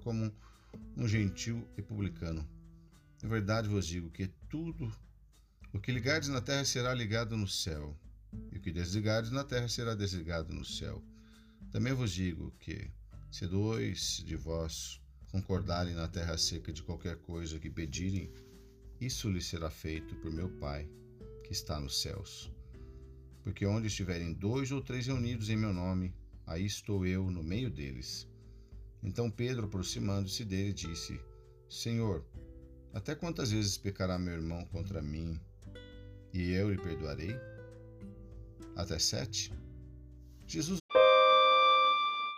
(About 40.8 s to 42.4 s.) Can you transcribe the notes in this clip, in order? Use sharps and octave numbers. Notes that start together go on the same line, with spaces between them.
C5 D#5 D6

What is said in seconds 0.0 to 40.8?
como um gentil e publicano em verdade vos digo que tudo o que ligardes na terra será ligado no céu, e o que desligardes na terra será desligado no céu. Também vos digo que, se dois de vós concordarem na terra seca de qualquer coisa que pedirem, isso lhe será feito por meu Pai, que está nos céus. Porque onde estiverem dois ou três reunidos em meu nome, aí estou eu no meio deles. Então Pedro, aproximando-se dele, disse: Senhor, até quantas vezes pecará meu irmão contra mim e eu lhe perdoarei? Até sete? Jesus